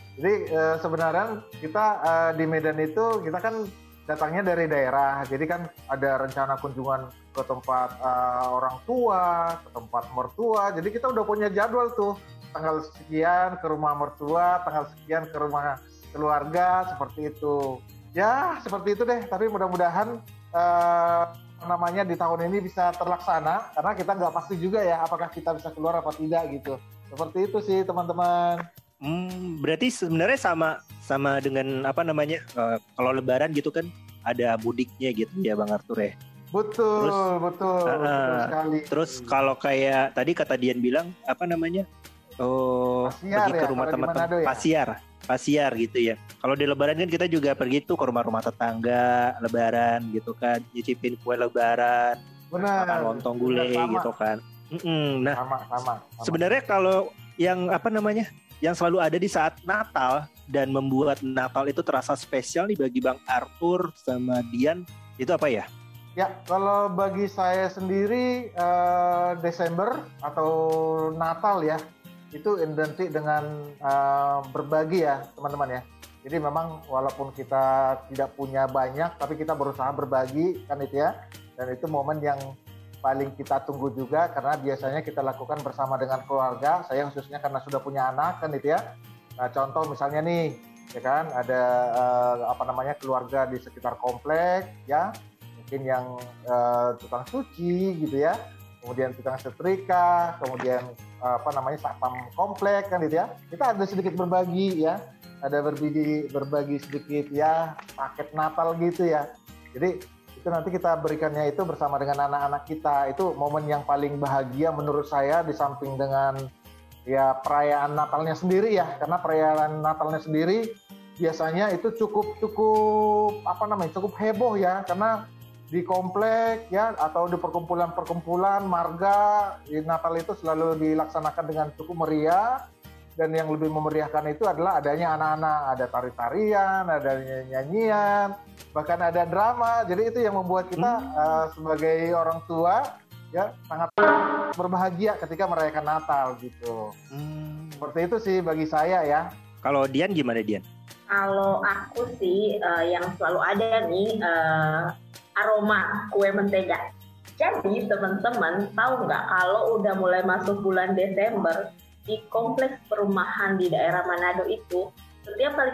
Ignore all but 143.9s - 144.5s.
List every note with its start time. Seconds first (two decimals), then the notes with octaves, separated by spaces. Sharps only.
143.98 G#3
144.03 D#4
144.08 D4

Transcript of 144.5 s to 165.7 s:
berbahagia ketika merayakan Natal gitu Hmm. seperti itu sih bagi saya ya Kalau Dian gimana Dian? Kalau aku sih eh, yang selalu ada nih eh, aroma kue mentega. Jadi teman-teman tahu nggak kalau udah mulai masuk bulan Desember di kompleks perumahan di daerah Manado itu setiap kali